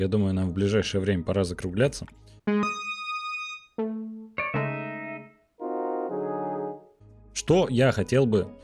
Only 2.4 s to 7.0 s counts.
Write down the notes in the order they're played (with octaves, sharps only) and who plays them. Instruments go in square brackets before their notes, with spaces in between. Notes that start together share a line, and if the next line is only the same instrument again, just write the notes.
[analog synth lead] G#3
D#6
[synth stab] A3
[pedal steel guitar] C#5 D5
[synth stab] C#3 G#3 A3 [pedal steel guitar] D#4 E5
[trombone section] C4 D#4 F4 F#4 A#4
D3 F#3 D#4 G#4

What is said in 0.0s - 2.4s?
Я думаю, нам в ближайшее время пора закругляться.